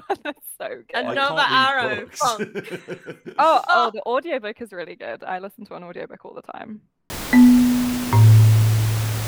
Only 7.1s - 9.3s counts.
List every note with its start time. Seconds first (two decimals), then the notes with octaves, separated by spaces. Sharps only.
7.33 B3
8.13 A2